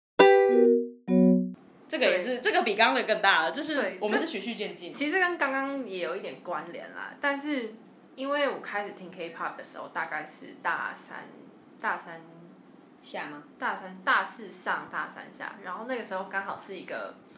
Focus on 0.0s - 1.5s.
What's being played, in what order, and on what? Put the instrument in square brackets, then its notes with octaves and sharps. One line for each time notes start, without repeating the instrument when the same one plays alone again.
[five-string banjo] G4 B4
[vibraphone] B3 F#4 A#4
F#3 B3 F#4 C#5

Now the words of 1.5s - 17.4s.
这个也是这个比刚刚的更大了，就是我们是循序渐进，其实跟刚刚也有一点关联啦，但是。因为我开始听 K-pop 的时候，大概是大三，大三下吗？大三大四上大三下，然后那个时候刚好是一个